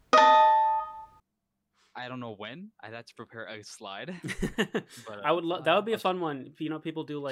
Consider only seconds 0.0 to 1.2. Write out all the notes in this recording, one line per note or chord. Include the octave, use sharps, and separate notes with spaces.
D#5 A5